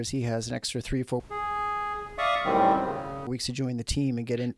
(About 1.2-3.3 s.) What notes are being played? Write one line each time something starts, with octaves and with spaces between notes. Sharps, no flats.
G#4
D5 E5 F5 C#6 D#6
F#2 A2 D#3 G3 C4
C#3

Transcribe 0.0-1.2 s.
is he has an extra three or four